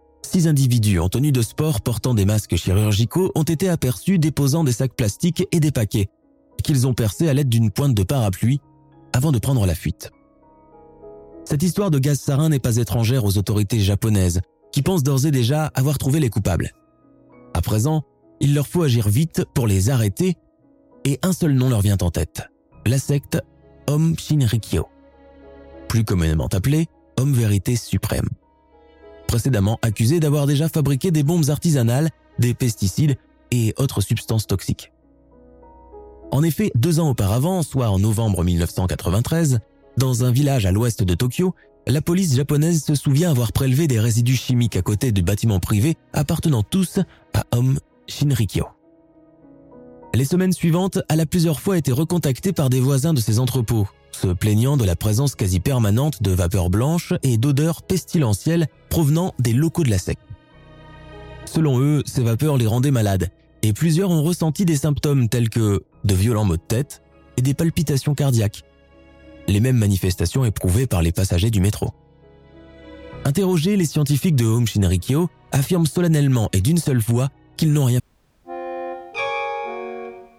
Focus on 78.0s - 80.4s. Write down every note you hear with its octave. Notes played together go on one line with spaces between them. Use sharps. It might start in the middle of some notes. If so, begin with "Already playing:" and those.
C4 F4
G#4 A#4 C#5 D6 D#6
A#3 F#4